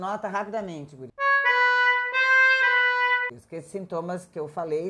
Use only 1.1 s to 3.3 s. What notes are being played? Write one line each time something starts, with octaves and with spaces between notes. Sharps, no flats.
C#5
B4
C5
B4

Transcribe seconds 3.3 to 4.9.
isso, que esses sintomas que eu falei